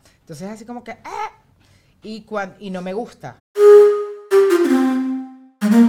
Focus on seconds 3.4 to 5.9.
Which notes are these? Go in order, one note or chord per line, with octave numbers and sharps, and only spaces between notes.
G#4
G4
F4
D4
C4
G#3
A#3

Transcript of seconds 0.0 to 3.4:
Entonces así como que. ¡ah! Y, cuan- y no me gusta.